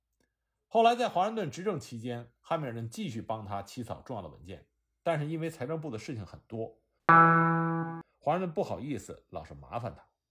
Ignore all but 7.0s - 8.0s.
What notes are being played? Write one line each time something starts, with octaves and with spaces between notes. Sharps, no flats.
E3